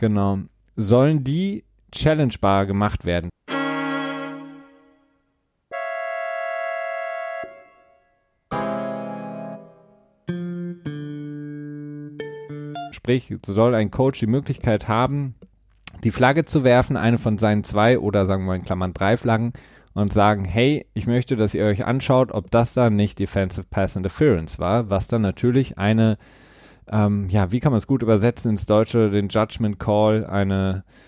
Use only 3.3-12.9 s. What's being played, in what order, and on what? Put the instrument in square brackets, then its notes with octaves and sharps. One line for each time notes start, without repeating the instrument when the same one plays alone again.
[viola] D#3 C#4
[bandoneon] C#5 E5 F5
[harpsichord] C3 E3 G#3 C4 C#4 E4
[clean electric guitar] F3
D3
A4
D3
F5